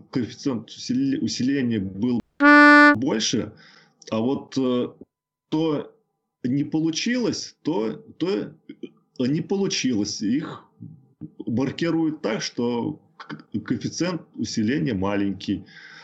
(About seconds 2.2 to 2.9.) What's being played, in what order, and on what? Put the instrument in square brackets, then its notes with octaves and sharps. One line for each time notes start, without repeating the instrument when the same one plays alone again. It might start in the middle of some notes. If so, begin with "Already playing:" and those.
[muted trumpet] D4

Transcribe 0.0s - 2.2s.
коэффициент усиления был